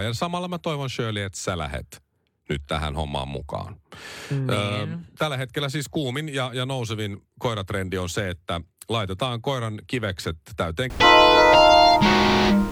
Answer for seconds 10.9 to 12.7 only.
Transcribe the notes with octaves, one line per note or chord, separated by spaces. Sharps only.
D#4 F4 A4 B4
A4 A#4 D#5
A#4 F5 A5
G#3 F#4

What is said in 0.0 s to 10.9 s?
Ja samalla mä toivon Shirley, että sä lähet nyt tähän hommaan mukaan. Öö, Niin. tällä hetkellä siis kuumin ja, ja nousevin koiratrendi on se, että laitetaan koiran kivekset täyteen